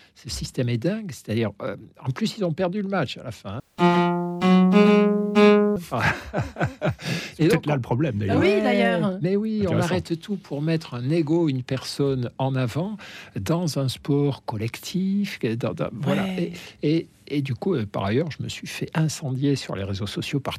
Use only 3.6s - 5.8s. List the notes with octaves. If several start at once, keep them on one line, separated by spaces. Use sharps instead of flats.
F3
F#3
G#3
G#3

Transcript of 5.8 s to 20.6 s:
Hein. c'est peut-être là le problème, d'ailleurs. Oui, d'ailleurs. Mais oui, on arrête tout pour mettre un ego, une personne en avant dans un sport collectif. voilà. et, et du coup, euh, par ailleurs, je me suis fait incendier sur les réseaux sociaux par